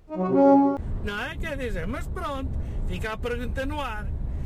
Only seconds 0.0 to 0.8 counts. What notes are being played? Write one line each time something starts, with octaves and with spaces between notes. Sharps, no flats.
D#4
F#3
F#4
C3
C#4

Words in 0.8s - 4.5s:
não é? Quer dizer, mas pronto, fica a pergunta no ar.